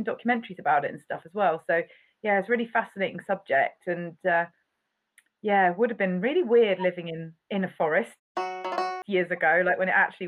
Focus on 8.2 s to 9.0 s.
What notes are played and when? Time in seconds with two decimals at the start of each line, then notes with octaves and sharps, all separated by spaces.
8.37 F#3 F#4
8.64 F#3
8.72 F4
8.78 F#4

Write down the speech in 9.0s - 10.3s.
years ago, like when it actually